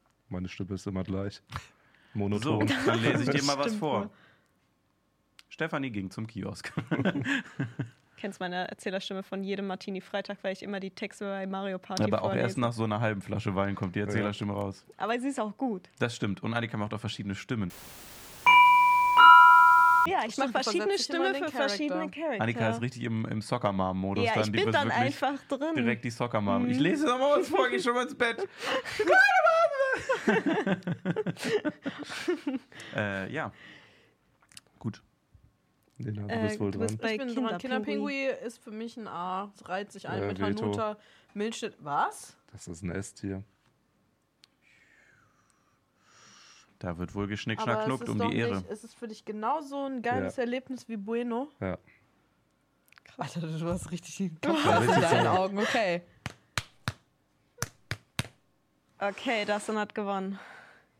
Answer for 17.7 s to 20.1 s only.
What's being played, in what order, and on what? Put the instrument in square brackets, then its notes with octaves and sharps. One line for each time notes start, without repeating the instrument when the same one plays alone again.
[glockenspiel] B5 D7
B5 E6 F6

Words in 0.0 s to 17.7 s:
Meine Stimme ist immer gleich. So, Monoton. dann lese ich dir mal was vor. Stefanie ging zum Kiosk. Kennst meine Erzählerstimme von jedem Martini Freitag, weil ich immer die Texte bei Mario Party Aber auch vorlese. erst nach so einer halben Flasche Wein kommt die Erzählerstimme raus. Aber sie ist auch gut. Das stimmt. Und Annika macht auch verschiedene Stimmen.